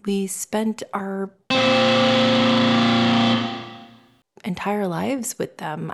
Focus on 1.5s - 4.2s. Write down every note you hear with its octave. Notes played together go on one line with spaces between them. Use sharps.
A#2 C4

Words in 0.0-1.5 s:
We spent our